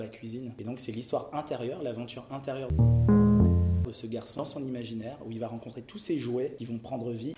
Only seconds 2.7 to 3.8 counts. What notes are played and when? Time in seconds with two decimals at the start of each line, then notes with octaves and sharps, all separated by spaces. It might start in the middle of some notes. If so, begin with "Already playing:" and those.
Already playing: D#2
2.79 A#2
3.09 G#3
3.40 F2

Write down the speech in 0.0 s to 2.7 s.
à la cuisine. Et donc c'est l'histoire intérieure, l'aventure intérieure